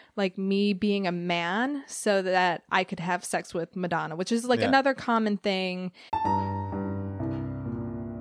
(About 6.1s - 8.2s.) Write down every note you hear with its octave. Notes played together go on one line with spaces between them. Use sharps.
A5
G2 A#5
G2
C2
A#2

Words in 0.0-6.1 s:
like me being a man so that I could have sex with Madonna, which is like Yeah. another common thing